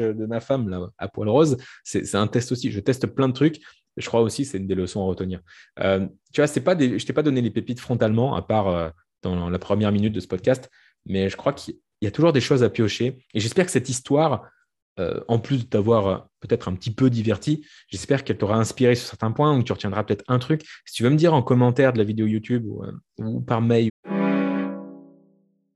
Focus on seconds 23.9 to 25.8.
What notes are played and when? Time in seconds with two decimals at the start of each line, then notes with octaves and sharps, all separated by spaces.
24.07 E3 G3 C#4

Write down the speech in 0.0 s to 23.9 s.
de ma femme là, à poil rose, c'est un test aussi. Je teste plein de trucs. Je crois aussi c'est des leçons à retenir. Euh, tu vois, pas je t'ai pas donné les pépites frontalement, à part euh, dans la première minute de ce podcast, mais je crois qu'il y a toujours des choses à piocher. Et j'espère que cette histoire euh, en plus d'avoir euh, peut-être un petit peu diverti, j'espère qu'elle t'aura inspiré sur certains points ou que tu retiendras peut-être un truc. Si tu veux me dire en commentaire de la vidéo YouTube ou, euh, par mail